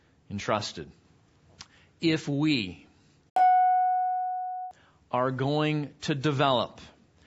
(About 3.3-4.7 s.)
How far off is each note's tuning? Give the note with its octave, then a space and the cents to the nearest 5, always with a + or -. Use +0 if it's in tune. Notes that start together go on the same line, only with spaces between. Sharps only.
F#5 -10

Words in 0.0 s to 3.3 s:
entrusted. If we